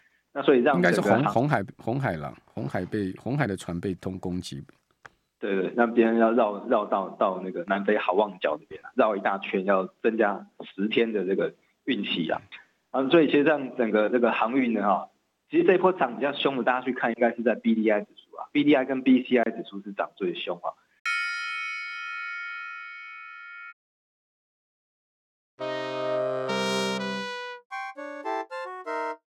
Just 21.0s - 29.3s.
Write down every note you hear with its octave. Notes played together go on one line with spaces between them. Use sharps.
E6 F6 A6 A#6 C#7 D#7
C3 D#4 D#5
G3 A#4
B4
G5 C6 C#6
D4 C#5
E4 G4 A4 A5 C6
C5 A5 F6
F#4
D#4 A#4 E5 C6